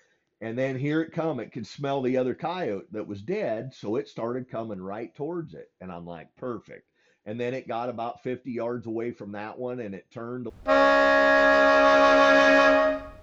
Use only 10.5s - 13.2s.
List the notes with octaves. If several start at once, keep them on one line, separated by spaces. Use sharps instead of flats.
C#4 D#5